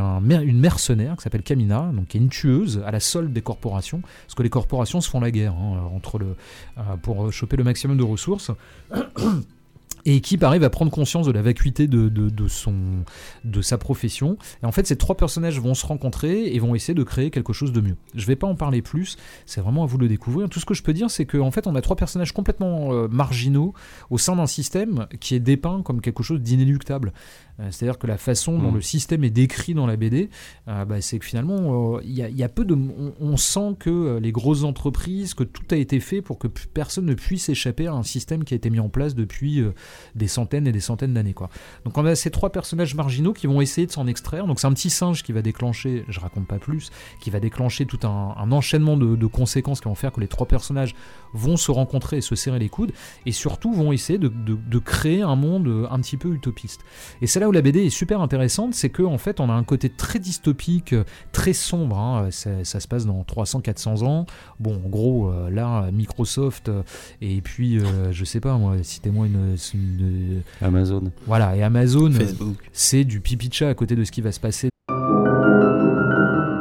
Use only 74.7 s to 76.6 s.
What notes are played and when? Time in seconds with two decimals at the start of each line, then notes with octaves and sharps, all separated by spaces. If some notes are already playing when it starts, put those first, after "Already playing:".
74.89 C3 D6
75.07 D#3 G#3 B3
75.25 C3 F#6
75.43 D#3 G#3 B3 F6
75.61 C3 E6
75.79 D#3 G3 E6
75.97 C3 F6
76.11 F#6
76.16 D#3 G3 F6
76.34 D#3 E6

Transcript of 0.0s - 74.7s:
une mercenaire qui s'appelle Kamina, donc qui est une tueuse à la solde des corporations, parce que les corporations se font la guerre hein, pour choper le maximum de ressources. Et qui arrive à prendre conscience de la vacuité de, de, de son, de sa profession. Et en fait, ces trois personnages vont se rencontrer et vont essayer de créer quelque chose de mieux. Je vais pas en parler plus, c'est vraiment à vous de le découvrir. Tout ce que je peux dire, c'est qu'en fait, on a trois personnages complètement euh, marginaux au sein d'un système qui est dépeint comme quelque chose d'inéluctable. Euh, C'est-à-dire que la façon dont Mm. le système est décrit dans la BD, euh, bah, c'est que finalement, il y, a, il y a peu de. On, on sent que les grosses entreprises, que tout a été fait pour que personne ne puisse échapper à un système qui a été mis en place depuis des centaines et des centaines d'années. quoi. Donc on a ces trois personnages marginaux qui vont essayer de s'en extraire. Donc c'est un petit singe qui va déclencher, je raconte pas plus, qui va déclencher tout un, un enchaînement de, conséquences qui vont faire que les trois personnages vont se rencontrer et se serrer les coudes, et surtout vont essayer de, créer un monde euh, un petit peu utopiste. Et c'est là où la BD est super intéressante, c'est qu'en en fait on a un côté très dystopique, très sombre, hein. ça, se passe dans 300-400 ans. Bon, en gros, euh, là, Microsoft, euh, et puis, euh, je sais pas moi, citez-moi une- Amazon. Voilà, et Amazon, euh, Facebook. c'est du pipi de chat à côté de ce qui va se passer